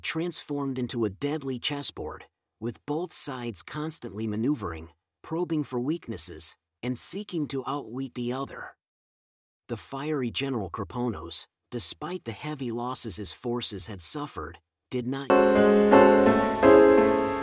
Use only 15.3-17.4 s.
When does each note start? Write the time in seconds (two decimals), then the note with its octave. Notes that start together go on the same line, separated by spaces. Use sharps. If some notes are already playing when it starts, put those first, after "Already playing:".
Already playing: G#3 C#4 F#4 A4 C5
15.55 G#3
15.91 C#4 F#4 A4 C5
16.26 A3
16.63 C#4 E4 G#4 C5
16.97 A3